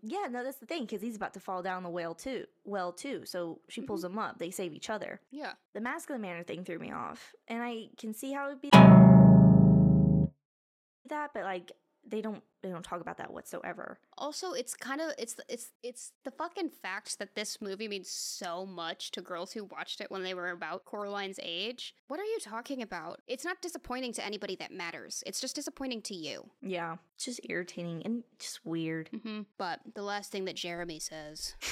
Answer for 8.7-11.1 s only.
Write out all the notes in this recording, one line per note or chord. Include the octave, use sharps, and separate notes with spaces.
D#2 C3 F#3 G#3 G#5 B5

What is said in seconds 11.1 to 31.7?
that but like they don't they don't talk about that whatsoever Also, it's kind of it's it's it's the fucking fact that this movie means so much to girls who watched it when they were about Coraline's age. What are you talking about? It's not disappointing to anybody that matters. It's just disappointing to you. yeah it's just irritating and just weird hmm But the last thing that Jeremy says